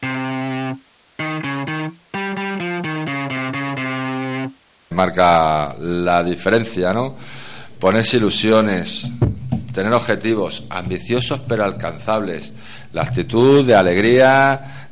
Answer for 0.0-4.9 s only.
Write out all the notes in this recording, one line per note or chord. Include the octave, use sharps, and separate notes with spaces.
C3
D#3
C#3
D#3
G3
G3
F3
D#3
C#3
C3
C#3
C3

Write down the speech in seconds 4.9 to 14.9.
marca la diferencia, ¿no? Ponerse ilusiones, tener objetivos ambiciosos pero alcanzables, la actitud de alegría,